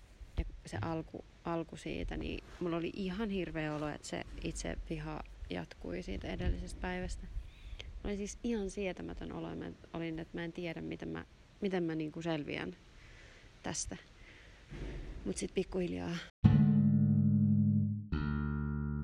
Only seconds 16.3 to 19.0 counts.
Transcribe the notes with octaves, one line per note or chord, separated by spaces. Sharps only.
G#2 D3 G#3 A3
D2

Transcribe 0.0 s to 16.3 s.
ja se alku, alku siitä, niin mulla oli ihan hirveä olo, että se itse viha jatkui siitä edellisestä päivästä. Mä olin siis ihan sietämätön olo. Mä olin, että mä en tiedä, miten mä, miten mä niinku selviän tästä. Mutta sitten pikkuhiljaa,